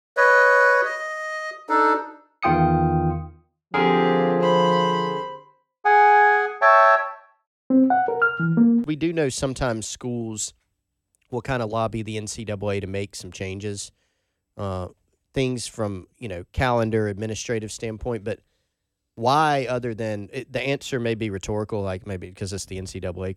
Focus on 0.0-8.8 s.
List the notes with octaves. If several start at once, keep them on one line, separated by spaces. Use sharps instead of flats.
B4 C#5 D#5
D#5
D4 D#4 A4
E2 D#3 F4 G5 D#6 C#7
D3 F3 C4 G4 G#4 A#4
C5 B5
G#4 F#5 G#5
C#5 E5 G5 A5
C4
F#5
A#4
F6
E3
A#3